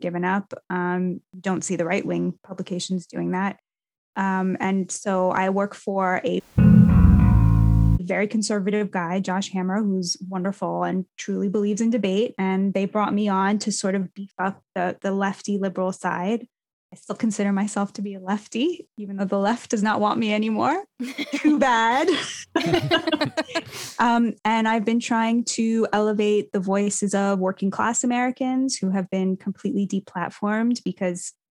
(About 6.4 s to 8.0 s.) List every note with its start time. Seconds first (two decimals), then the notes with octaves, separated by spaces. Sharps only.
6.57 B2 F3 G#3 A3
6.87 F1 C2 G2 A#2
7.18 A1